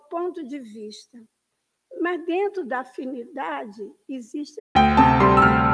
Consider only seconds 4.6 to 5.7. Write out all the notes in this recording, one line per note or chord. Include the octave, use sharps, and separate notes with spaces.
D2 G5
C3 A5
G3 C6
E6
D2 F6